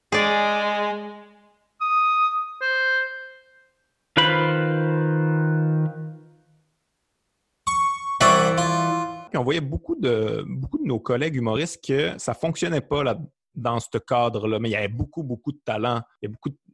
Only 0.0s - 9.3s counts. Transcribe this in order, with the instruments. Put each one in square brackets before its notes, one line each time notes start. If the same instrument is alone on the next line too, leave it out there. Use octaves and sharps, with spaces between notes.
[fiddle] G#3 [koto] G#4 D5
[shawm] D#6
C5
[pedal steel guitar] D#3 F4 B4 C5 B5
[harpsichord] C#6
[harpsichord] C2 F#4 E5 [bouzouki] E3 D5
[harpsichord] F4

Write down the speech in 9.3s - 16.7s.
Puis on voyait beaucoup de, beaucoup de nos collègues humoristes que ça fonctionnait pas là, dans ce cadre-là? Mais il y avait beaucoup, beaucoup de talent. Il y a beaucoup de